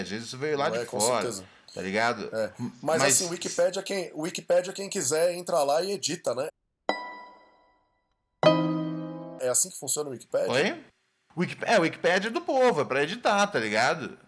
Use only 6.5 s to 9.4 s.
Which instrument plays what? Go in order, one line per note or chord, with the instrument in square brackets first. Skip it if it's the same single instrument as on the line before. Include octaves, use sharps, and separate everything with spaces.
[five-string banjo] B5
[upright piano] E3 C4 D#4 [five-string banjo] D#5 B5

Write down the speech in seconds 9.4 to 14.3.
É assim que funciona o Wikipedia? Oi? Wiki- É, o Wikipedia é do povo, é pra editar, tá ligado?